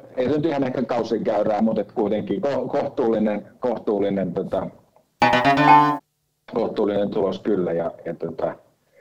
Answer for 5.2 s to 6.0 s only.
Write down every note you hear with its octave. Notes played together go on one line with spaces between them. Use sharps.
B2 G#5 A#5
B2
C#3
D3
G5 A5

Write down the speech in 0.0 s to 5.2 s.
ei se nyt ihan ehkä kausin käyrää, mutta et kuitenkin kohtuullinen, kohtuullinen, tota,